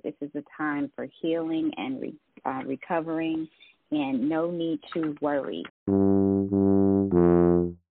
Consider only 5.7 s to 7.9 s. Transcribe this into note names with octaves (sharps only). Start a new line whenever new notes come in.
G2
G2
F2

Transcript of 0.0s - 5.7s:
This is a time for healing and re, uh, recovering, and no need to worry.